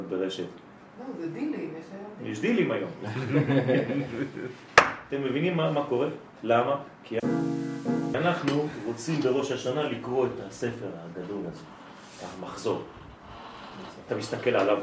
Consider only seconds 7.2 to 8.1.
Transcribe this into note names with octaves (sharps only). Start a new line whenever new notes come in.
C#3 E3 A#3
C#3 E3 A#3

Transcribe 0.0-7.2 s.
ברשת? לא, זה דילים, יש היום. יש דילים היום. אתם מבינים מה, מה קורה? למה? כי